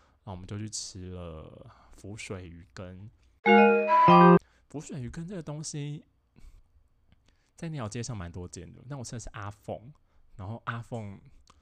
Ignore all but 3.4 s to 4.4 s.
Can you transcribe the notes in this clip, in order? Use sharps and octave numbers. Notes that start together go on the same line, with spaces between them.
G#3 F#4 A#4 F5
D#5
B5
F3 D#5 G5 D6
G4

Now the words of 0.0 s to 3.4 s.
然后我们就去吃了浮水鱼羹。